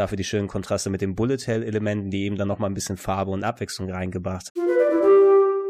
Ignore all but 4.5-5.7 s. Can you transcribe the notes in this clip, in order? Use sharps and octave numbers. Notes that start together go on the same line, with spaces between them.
F4
B4
D5
E4
G4